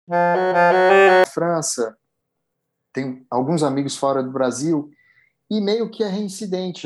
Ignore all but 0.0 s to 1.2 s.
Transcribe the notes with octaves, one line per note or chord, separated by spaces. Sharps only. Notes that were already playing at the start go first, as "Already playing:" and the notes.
F3
F#3
F3
F#3
G3
F#3